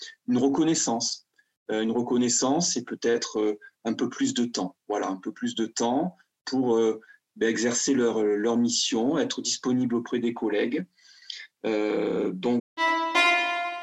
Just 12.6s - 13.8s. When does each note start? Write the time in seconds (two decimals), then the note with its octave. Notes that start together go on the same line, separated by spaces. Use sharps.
12.78 E4
13.15 F4